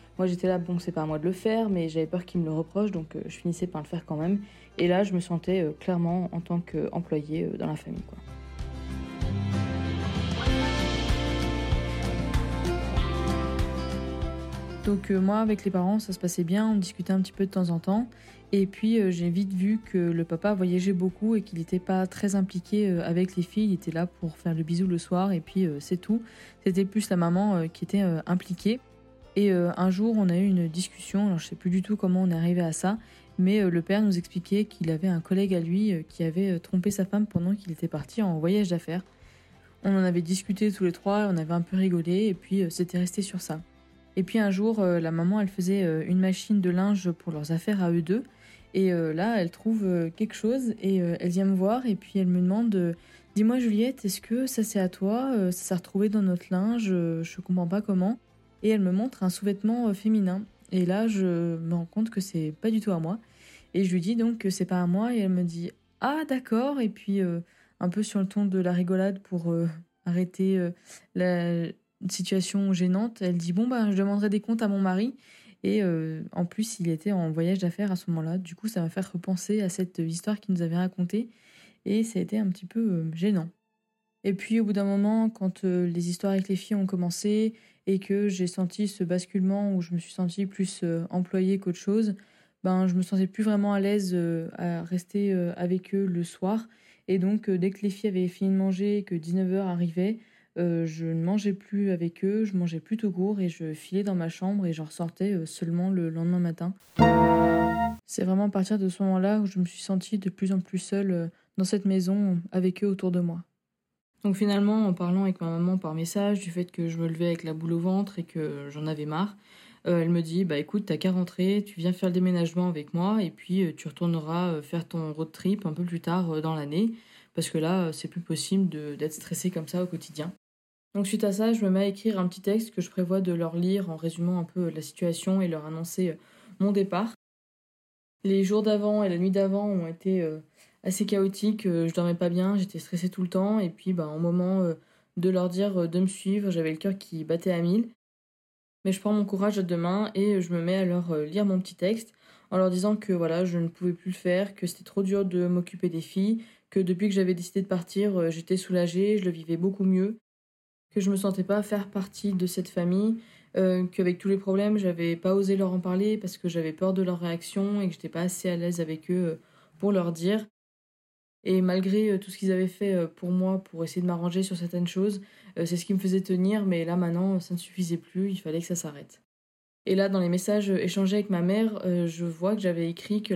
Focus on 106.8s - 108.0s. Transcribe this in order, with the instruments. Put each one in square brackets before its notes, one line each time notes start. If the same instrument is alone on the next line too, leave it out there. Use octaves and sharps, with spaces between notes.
[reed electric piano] D#2 A3 [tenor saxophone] E3 [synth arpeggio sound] F5 A#5